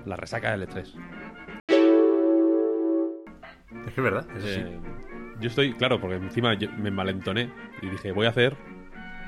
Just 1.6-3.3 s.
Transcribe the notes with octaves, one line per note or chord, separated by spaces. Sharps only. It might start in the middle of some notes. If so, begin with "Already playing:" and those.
E4 F#4 G4 A4 C#5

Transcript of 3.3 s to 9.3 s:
que es verdad. eso sí. Eh, Yo estoy, claro, porque encima yo me malentoné y dije, voy a hacer.